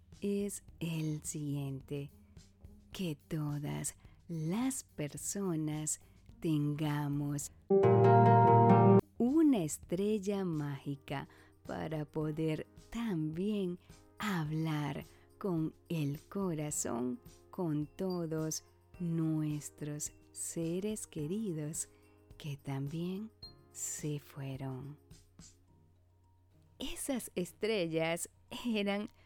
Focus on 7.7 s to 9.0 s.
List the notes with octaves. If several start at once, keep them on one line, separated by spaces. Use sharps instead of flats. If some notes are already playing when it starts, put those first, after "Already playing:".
Already playing: G3
A#2
A#3
A#3
A#2
G3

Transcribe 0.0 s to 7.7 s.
es el siguiente, que todas las personas tengamos